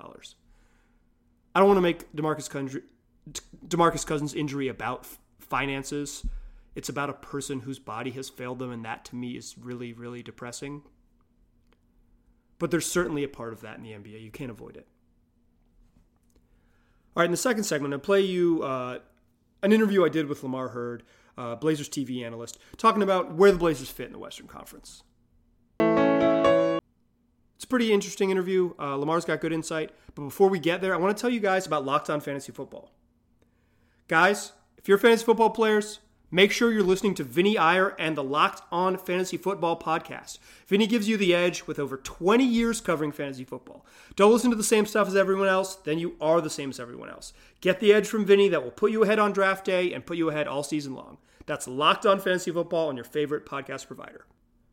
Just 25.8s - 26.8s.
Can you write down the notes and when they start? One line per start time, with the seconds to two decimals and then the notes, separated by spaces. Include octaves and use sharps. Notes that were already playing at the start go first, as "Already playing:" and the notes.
Already playing: E3 A3
25.97 C#4
26.21 E4
26.44 E3 C#5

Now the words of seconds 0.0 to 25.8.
I don't want to make DeMarcus, DeMarcus Cousins' injury about finances It's about a person whose body has failed them, and that to me is really, really depressing. But there's certainly a part of that in the NBA. You can't avoid it. All right, in the second segment, I'll play you uh, an interview I did with Lamar Hurd, uh, Blazers TV analyst, talking about where the Blazers fit in the Western Conference.